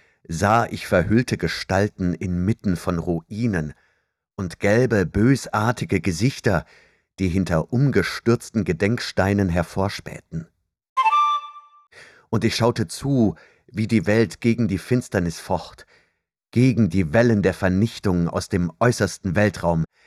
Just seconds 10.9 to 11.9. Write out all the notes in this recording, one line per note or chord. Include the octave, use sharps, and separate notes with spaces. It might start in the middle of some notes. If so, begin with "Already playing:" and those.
C6
A5
D6